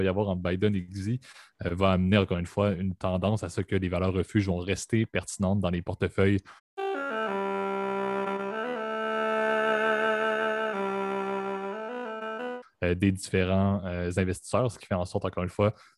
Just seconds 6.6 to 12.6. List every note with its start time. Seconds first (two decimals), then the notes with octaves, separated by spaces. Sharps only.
6.78 G4
6.95 C#4
7.11 A3
7.28 G3
8.26 G3
8.39 G3
8.52 A3
8.64 B3
8.76 A3
10.73 G3
11.73 A3
11.89 B3
12.06 A3
12.21 A3
12.39 B3